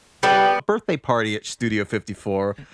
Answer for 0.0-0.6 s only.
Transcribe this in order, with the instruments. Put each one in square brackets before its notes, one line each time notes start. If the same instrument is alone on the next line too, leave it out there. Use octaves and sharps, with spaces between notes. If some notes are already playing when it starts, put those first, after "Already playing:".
[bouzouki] G3 B3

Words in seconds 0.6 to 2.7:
birthday party at Studio 54,